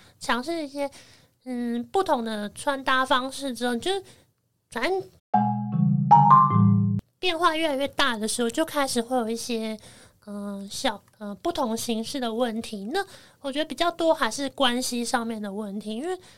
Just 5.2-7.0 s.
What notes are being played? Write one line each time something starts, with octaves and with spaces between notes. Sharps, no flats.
B2 G#3 F#5 G#5
C#3 E3 G3
D3 G3 G#5 A#5
C6 D6
A2 E3 G3